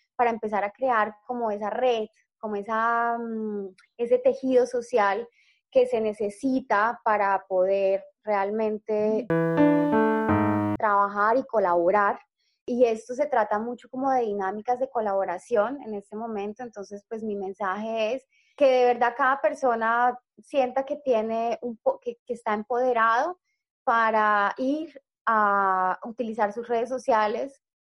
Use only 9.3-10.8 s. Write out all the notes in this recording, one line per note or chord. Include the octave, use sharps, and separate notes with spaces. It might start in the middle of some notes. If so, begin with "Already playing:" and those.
Already playing: E3
D4
A3
G#2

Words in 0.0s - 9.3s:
para empezar a crear como esa red, como esa, mm, ese tejido social que se necesita para poder realmente